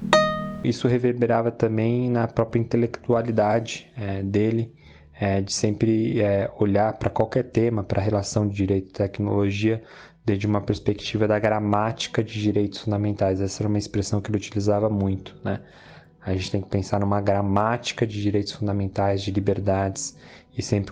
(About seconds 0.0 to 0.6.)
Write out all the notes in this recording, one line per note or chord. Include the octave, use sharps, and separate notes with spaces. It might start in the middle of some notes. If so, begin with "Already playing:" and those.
Already playing: D#3 G3 A#3
D#5